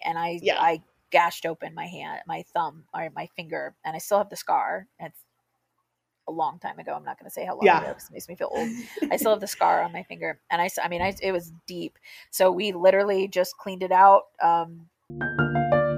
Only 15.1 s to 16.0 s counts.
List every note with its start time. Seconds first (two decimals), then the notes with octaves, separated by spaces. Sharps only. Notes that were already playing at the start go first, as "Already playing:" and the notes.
Already playing: D2 D3 A#3 F4
15.21 G6
15.38 D2 D3 A#3 F4 F6
15.55 F5
15.72 D5